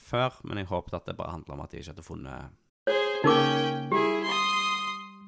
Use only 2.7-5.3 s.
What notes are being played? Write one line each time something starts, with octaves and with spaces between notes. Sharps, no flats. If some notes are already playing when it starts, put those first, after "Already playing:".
G#4 C5 C#5
C#3 A#3 C#4 D#4 A#4 G5 D6
G3 E4 G4 G#4
C6 D#6